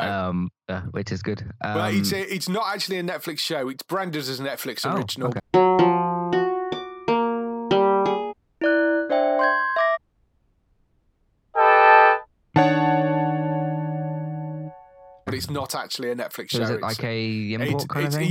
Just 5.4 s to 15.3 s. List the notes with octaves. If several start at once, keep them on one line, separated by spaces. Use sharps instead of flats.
F#3
F3
F#4
D6
A#3
G3
G#4
E4 D5 F#6
D4 C5 D5 E5 G5
C6 G6 G#6
E5 D6 A#6
G4 A4 B4 D#5 G5 A5
D#3 D4 C#5 F#5 A5